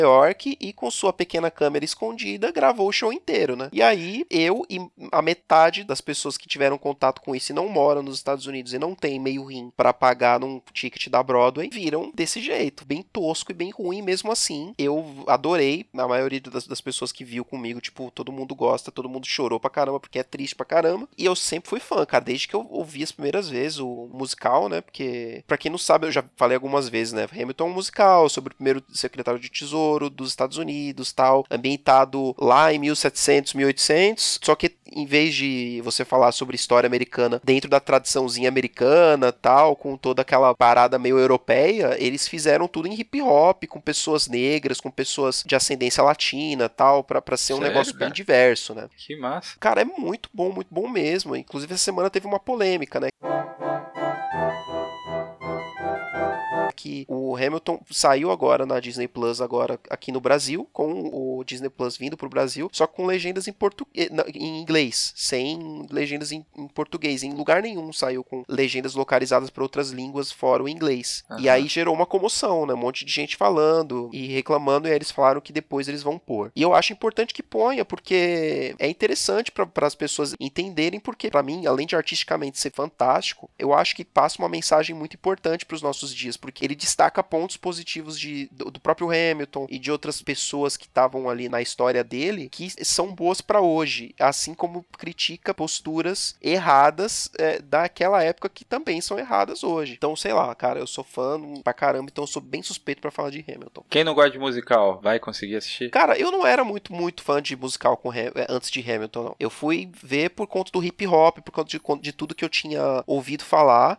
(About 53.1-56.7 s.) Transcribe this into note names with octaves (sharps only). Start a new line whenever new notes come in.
D3 F3 C4 E4
D3 F3 C4 E4
D3 F3 C4 E4 B5
G5
E2 C3 E3 A5
B5
E2 C3 E3
E2 C3 E3
E2 C3 E3 C6
B5
F2 C3 E3 G3 G5
F5
F5
F2 C3 E3 G3 G5
A5
C3 E3 G3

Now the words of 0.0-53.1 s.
York e com sua pequena câmera escondida gravou o show inteiro, né? E aí eu e a metade das pessoas que tiveram contato com isso e não moram nos Estados Unidos e não tem meio rim pra pagar num ticket da Broadway, viram desse jeito, bem tosco e bem ruim mesmo assim. Eu adorei, a maioria das, das pessoas que viu comigo, tipo, todo mundo gosta, todo mundo chorou pra caramba porque é triste pra caramba. E eu sempre fui fã, cara, desde que eu ouvi as primeiras vezes o musical, né? Porque, pra quem não sabe, eu já falei algumas vezes, né? Hamilton é um musical sobre o primeiro secretário de tesouro dos Estados Unidos, tal, ambientado lá em 1700, 1800, só que em vez de você falar sobre história americana dentro da tradiçãozinha americana, tal, com toda aquela parada meio europeia, eles fizeram tudo em hip hop, com pessoas negras, com pessoas de ascendência latina, tal, pra, pra ser um Sério, negócio cara? bem diverso, né? Que massa. Cara, é muito bom, muito bom mesmo. Inclusive, essa semana teve uma polêmica, né?